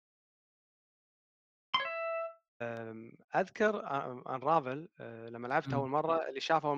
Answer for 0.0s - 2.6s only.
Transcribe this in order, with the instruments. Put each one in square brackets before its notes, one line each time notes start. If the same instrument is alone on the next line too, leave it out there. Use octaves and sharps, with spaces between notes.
[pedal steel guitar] C6
C#5
E5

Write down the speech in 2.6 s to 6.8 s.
أذكر انرافل لما لعبتها مم. أول مرة اللي شافها أول